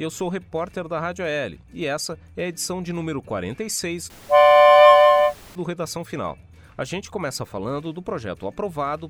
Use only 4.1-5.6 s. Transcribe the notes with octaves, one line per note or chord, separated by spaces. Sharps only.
D5 F#5 C6